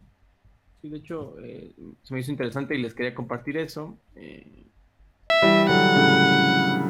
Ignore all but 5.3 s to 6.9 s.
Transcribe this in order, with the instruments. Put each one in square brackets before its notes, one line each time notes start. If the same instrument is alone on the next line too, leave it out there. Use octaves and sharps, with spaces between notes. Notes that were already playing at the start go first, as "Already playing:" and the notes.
Already playing: [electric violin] E5
[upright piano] E3 G3
[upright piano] D3 F#3 [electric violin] F#5
[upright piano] A2 C#3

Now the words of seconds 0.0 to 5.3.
Sí, de hecho, eh, se me hizo interesante y les quería compartir eso. Eh,